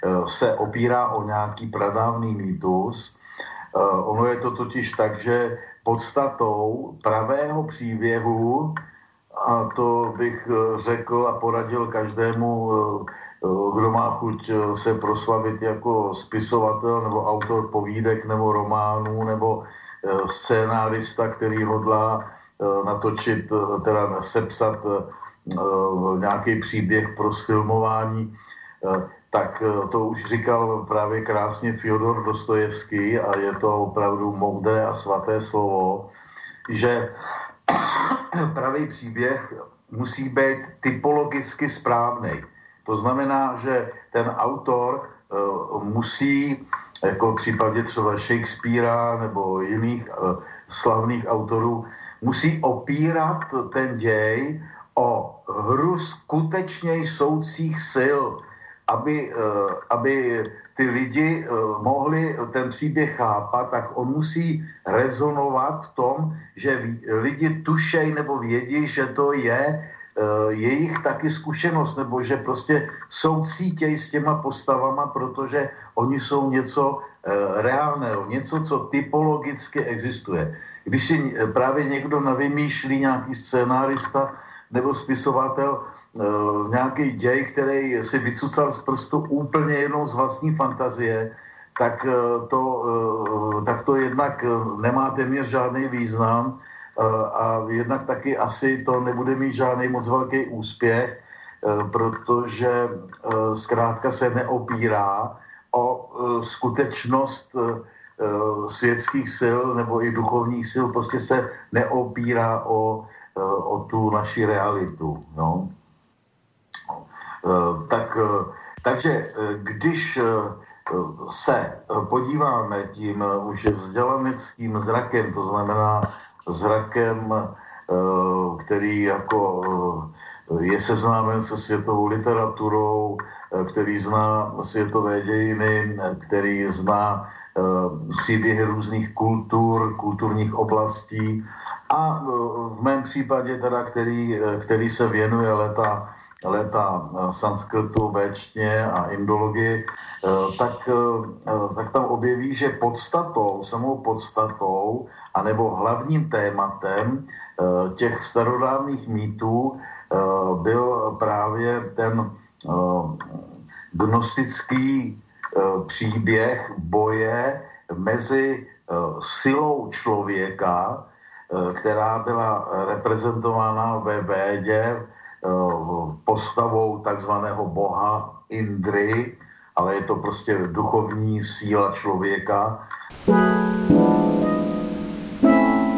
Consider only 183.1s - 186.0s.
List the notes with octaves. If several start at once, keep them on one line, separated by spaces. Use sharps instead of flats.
F#3 A3 G#4 B4
E3 F3 G#3 B3 D4 E4
D#5
A3 C4 C#4 E4 E5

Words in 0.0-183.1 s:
se opírá o nějaký pradávný mýtus. Ono je to totiž tak, že podstatou pravého příběhu a to bych eh, řekl a poradil každému, eh, eh, kdo má chuť se proslavit jako spisovatel nebo autor povídek nebo románů nebo scénárista, který hodlá natočit, teda sepsat nějaký příběh pro sfilmování, tak to už říkal právě krásně Fyodor Dostojevský a je to opravdu moudré a svaté slovo, že pravý příběh musí být typologicky správný. To znamená, že ten autor uh, musí, jako v případě třeba Shakespearea nebo jiných uh, slavných autorů, musí opírat ten děj o hru skutečně jsoucích sil, aby, uh, aby ty lidi mohli ten příběh chápat, tak on musí rezonovat v tom, že lidi tušej nebo vědí, že to je jejich taky zkušenost, nebo že prostě jsou cítěj s těma postavama, protože oni jsou něco uh, reálného, něco, co typologicky existuje. Když si právě někdo navymýšlí nějaký scénárista nebo spisovatel, nějaký děj, který si vycucal z prstu úplně jenom z vlastní fantazie, tak eh, to, tak to jednak nemá téměř žádný význam a jednak taky asi to nebude mít žádný moc velký úspěch, protože zkrátka se neopírá o skutečnost světských sil nebo i duchovních sil, prostě se neopírá o, o tu naši realitu. No. Tak, takže když se podíváme tím už vzdělaneckým zrakem, to znamená zrakem, který jako je seznámen se světovou literaturou, který zná světové dějiny, který zná příběhy různých kultur, kulturních oblastí. A v mém případě, teda, který, který se věnuje leta léta eh, sanskrtu, véčně a indologii, eh, tak, eh, tak tam objeví, že podstatou, samou podstatou, anebo hlavním tématem těch starodávných mýtů byl právě ten gnostický příběh boje mezi silou člověka, která byla reprezentována ve védě Eh, postavou takzvaného boha Indry, ale je to prostě duchovní síla člověka,